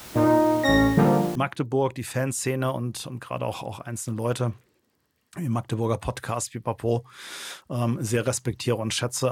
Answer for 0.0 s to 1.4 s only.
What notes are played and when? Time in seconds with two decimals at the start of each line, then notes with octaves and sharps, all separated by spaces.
0.15 A#2 D#4
0.64 A1 C#4 A#6
0.97 D3 F3 G3 A#3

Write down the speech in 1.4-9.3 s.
Magdeburg, die Fanszene und, und gerade auch, auch einzelne Leute. wie Magdeburger Podcast, wie Papo, ähm, sehr respektiere und schätze.